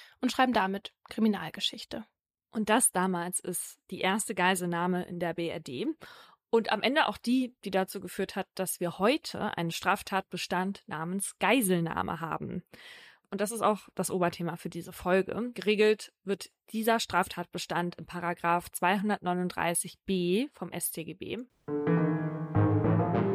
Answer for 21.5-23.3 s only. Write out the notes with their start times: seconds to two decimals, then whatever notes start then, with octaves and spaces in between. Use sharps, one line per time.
21.68 D3
21.87 E3
21.97 D#3
22.55 G#2 D#3
22.70 D3
22.84 A2 E3
22.99 F3
23.13 A#2 G3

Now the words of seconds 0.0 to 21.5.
und schreiben damit Kriminalgeschichte. Und das damals ist die erste Geiselnahme in der BRD und am Ende auch die, die dazu geführt hat, dass wir heute einen Straftatbestand namens Geiselnahme haben und das ist auch das Oberthema für diese Folge, geregelt wird dieser Straftatbestand im Paragraph 239b vom StGB.